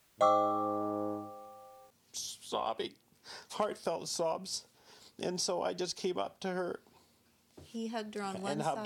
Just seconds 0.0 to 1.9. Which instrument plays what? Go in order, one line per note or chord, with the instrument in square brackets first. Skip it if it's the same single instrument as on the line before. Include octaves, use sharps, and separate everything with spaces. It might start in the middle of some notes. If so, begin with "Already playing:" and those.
[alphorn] G#2 [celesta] C5 G5 D6 [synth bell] D#5 C#6 E6